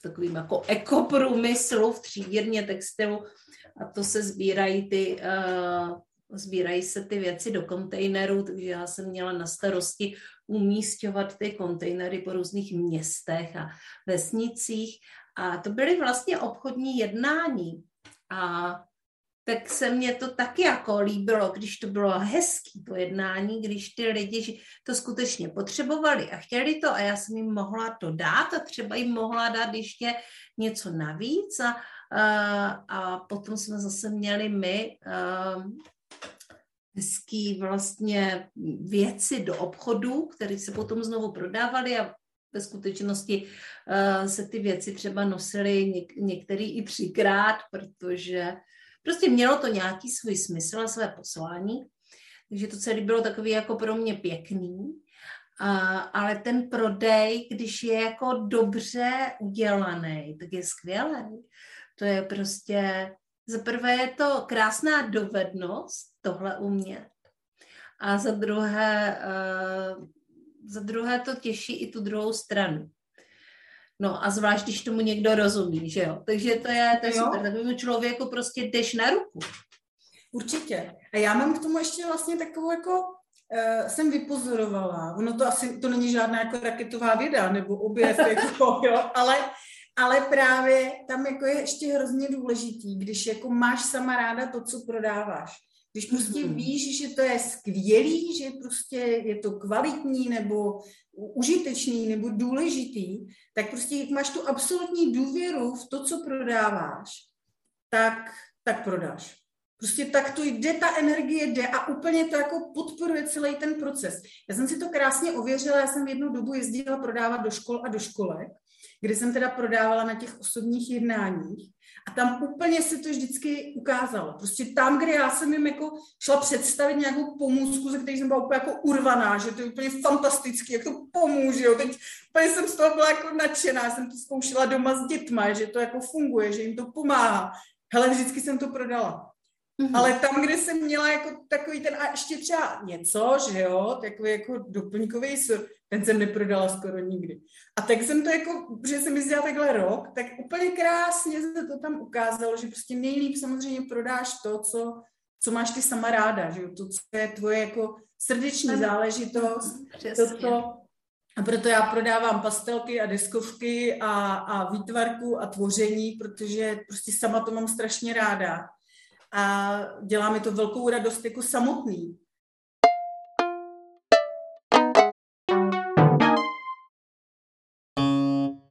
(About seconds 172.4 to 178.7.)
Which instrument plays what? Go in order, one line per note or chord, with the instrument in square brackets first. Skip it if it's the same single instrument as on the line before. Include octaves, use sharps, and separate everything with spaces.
[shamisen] F5
F4
D5 E5
F3 B3 D#4
G#3 E5 F#5
[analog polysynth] G3 F#4
F#4
A#2 D3 D#3 F3 G3 B3
A#3 D4 D#4 A#4 D#5 G#5
C6
[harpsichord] C#3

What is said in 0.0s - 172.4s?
takovým jako ekoprůmyslu, v třídírně textilu a to se sbírají ty sbírají se ty věci do kontejnerů, takže já jsem měla na starosti umístěvat ty kontejnery po různých městech a vesnicích a to byly vlastně obchodní jednání. A tak se mně to taky jako líbilo, když to bylo hezký to jednání, když ty lidi to skutečně potřebovali a chtěli to a já jsem jim mohla to dát a třeba jim mohla dát ještě něco navíc a, a, a potom jsme zase měli my a, hezký vlastně věci do obchodu, které se potom znovu prodávaly a ve skutečnosti uh, se ty věci třeba nosily něk- některý i třikrát, protože prostě mělo to nějaký svůj smysl a své poslání. Takže to celé bylo takový jako pro mě pěkný. Uh, ale ten prodej, když je jako dobře udělaný, tak je skvělý. To je prostě, za prvé je to krásná dovednost tohle umět. A za druhé, uh, za druhé to těší i tu druhou stranu. No a zvlášť, když tomu někdo rozumí, že jo. Takže to je, to je super. Takovému člověku prostě jdeš na ruku. Určitě. A já mám k tomu ještě vlastně takovou jako uh, jsem vypozorovala, ono to asi, to není žádná jako raketová věda nebo objev, jako, jo, ale, ale právě tam jako je ještě hrozně důležitý, když jako máš sama ráda to, co prodáváš. Když prostě mm-hmm. víš, že to je skvělý, že prostě je to kvalitní nebo užitečný nebo důležitý, tak prostě jak máš tu absolutní důvěru v to, co prodáváš, tak, tak prodáš. Prostě tak to jde, ta energie jde a úplně to jako podporuje celý ten proces. Já jsem si to krásně ověřila, já jsem jednu dobu jezdila prodávat do škol a do školek kdy jsem teda prodávala na těch osobních jednáních a tam úplně se to vždycky ukázalo. Prostě tam, kde já jsem jim jako šla představit nějakou pomůcku, ze které jsem byla úplně jako urvaná, že to je úplně fantastický, jak to pomůže. Jo. Teď úplně jsem z toho byla jako nadšená, jsem to zkoušela doma s dětma, že to jako funguje, že jim to pomáhá. Hele, vždycky jsem to prodala. Mm-hmm. Ale tam, kde jsem měla jako takový ten, a ještě třeba něco, že jo, takový jako doplňkový sur, ten jsem neprodala skoro nikdy. A tak jsem to jako, že jsem jezdila takhle rok, tak úplně krásně se to tam ukázalo, že prostě nejlíp samozřejmě prodáš to, co, co máš ty sama ráda, že jo, to, co je tvoje jako srdeční ano. záležitost, Přesně. to, co, a proto já prodávám pastelky a deskovky a, a výtvarku a tvoření, protože prostě sama to mám strašně ráda a dělá mi to velkou radost jako samotný.